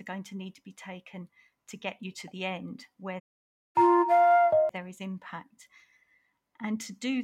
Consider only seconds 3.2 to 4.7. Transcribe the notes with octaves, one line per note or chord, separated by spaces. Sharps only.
F4 A#5
F5
D#5